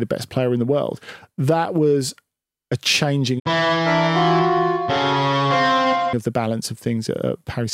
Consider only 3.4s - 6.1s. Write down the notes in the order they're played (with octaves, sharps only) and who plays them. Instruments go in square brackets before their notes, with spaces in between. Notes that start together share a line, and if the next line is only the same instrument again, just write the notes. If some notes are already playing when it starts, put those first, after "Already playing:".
[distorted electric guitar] E3 [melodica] E4 B5
[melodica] D4 A#4 E5
F4 F#4
[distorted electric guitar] C#3 [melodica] F#4 A4
[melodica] C#6
[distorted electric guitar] C4 [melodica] F5 C6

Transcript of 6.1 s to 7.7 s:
of the balance of things at Paris